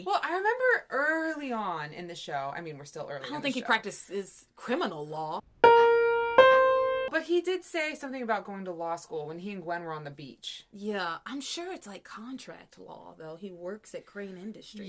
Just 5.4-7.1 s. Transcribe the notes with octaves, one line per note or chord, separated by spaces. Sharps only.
A#4
C5